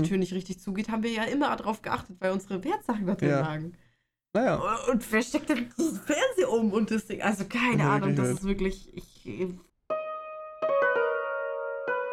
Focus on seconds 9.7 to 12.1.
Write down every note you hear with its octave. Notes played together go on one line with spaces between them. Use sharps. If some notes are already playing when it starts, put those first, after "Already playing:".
D#5
D#5
C#5
B4
A#4
B4